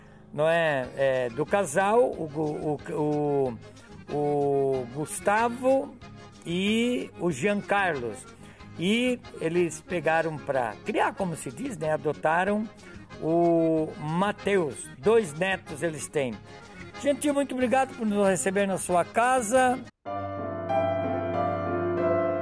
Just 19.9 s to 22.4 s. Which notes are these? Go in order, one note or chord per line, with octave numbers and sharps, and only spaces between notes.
G2 D5 F5
F3 A3 C4 F4
G2 E5 G5
F3 A3 C4 F4
G2 D5 F5
F3 A3 C4 F4
G2 C5 E5